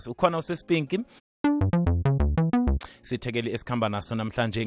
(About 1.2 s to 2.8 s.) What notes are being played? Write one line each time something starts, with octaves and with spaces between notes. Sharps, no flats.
D4
G2
F3
F2
C#3
D2
E3
B3
C#2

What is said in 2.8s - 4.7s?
sithekeli esikhamba naso namhlanje.